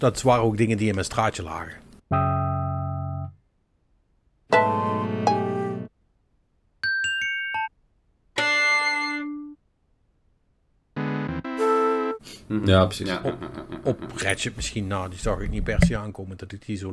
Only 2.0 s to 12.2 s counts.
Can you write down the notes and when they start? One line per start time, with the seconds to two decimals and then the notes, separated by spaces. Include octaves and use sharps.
2.11 F#2 C#3 E5 G5 D#6 E6
4.53 B1 G#2 A3 B4 E5 A5 C6
5.27 G4 G#5
6.84 G6
7.04 F7
7.22 C#7
7.54 A5
8.38 D4 C7
10.97 D3 G#3 B3
11.28 D#2 E3 C4
11.44 C4 E4
11.58 A4